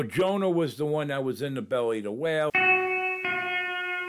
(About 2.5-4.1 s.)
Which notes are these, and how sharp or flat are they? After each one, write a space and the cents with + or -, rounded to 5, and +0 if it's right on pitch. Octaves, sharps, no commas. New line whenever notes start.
F#4 +5
F#4 -45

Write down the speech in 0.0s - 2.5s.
Jonah was the one that was in the belly of the whale